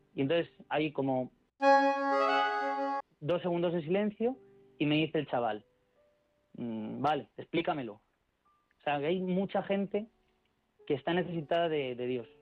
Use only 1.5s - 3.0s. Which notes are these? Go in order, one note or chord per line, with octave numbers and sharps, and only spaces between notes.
C#4 G#5
C#4
C#4
G#4
E5
G#4 F#5
G#4
C#4
C#4